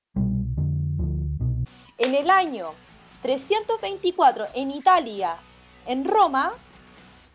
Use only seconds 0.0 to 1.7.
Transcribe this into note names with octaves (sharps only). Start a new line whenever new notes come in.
C2 B2 G3
F2 D3
D2 D3 F3
C2 B2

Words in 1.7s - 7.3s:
en el año 324 en Italia, en Roma,